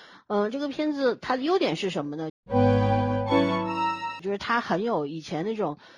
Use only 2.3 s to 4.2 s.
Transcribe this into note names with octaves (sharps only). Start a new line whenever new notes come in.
G#1 G#2 B3 B4 C#5 G5
F#3 C#4 E4 B4 A5 C#6
A#5 E6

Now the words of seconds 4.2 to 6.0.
就是它很有以前那种